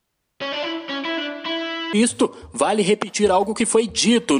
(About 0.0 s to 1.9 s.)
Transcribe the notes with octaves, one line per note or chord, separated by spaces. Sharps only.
C#4
D4
E4
C#4
E4
D4
E4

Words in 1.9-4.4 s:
isto, vale repetir algo que foi dito